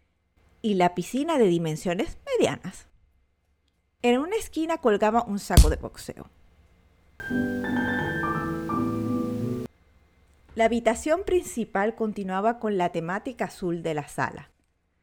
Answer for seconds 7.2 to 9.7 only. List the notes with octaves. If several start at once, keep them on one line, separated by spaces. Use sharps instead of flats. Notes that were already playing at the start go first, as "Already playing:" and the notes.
Already playing: G6
G2 G3 B3
G2 G3 B3 A6
G6
A6
E2 E3 A3 G6
D6
E2 E3 A3 E6
A2 E3 G3 B3 D6
A2 E3 G3 B3
B2 A3